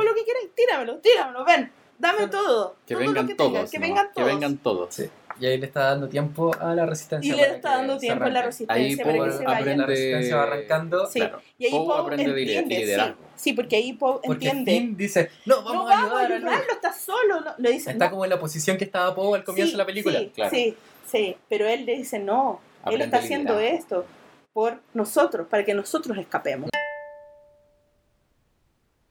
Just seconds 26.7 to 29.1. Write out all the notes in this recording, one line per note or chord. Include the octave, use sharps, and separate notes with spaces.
D5 A5 A6 C7 F#7